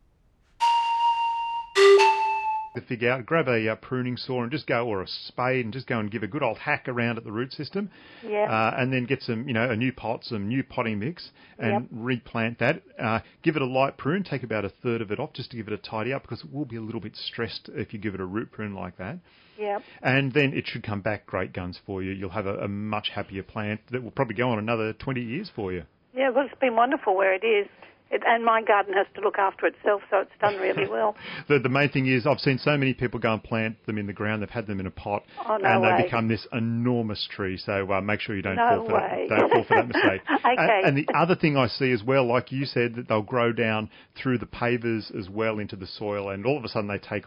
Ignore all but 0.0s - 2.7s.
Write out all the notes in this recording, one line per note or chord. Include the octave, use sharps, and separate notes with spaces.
A#5
G4
A5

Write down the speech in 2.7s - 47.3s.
the fig out. Grab a uh, pruning saw and just go, or a spade, and just go and give a good old hack around at the root system. Yep. Uh, and then get some, you know, a new pot, some new potting mix, and replant that. Uh, give it a light prune. Take about a third of it off just to give it a tidy up because it will be a little bit stressed if you give it a root prune like that. yeah, And then it should come back great guns for you. You'll have a, a much happier plant that will probably go on another 20 years for you. yeah. Well, it's been wonderful where it is. It, and my garden has to look after itself, so it's done really well. The, the main thing is I've seen so many people go and plant them in the ground. They've had them in a pot, Oh, no and they way. become this enormous tree. So uh, make sure you don't No fall for way. that. Don't fall for that mistake. Okay. And, and the other thing I see as well, like you said, that they'll grow down through the pavers as well into the soil, and all of a sudden they take